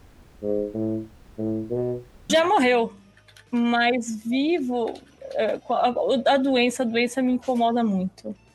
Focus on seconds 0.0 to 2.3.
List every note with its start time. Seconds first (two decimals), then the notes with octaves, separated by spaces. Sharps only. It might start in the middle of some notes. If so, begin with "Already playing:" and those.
0.42 G#2
0.74 A2
1.38 A2
1.70 B2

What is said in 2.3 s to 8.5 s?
Já morreu. Mas vivo, é, a, doença, a doença me incomoda muito.